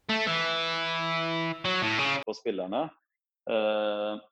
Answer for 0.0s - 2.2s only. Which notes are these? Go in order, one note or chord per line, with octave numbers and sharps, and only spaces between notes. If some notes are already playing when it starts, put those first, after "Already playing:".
A3
E3
F#3
A2
C#3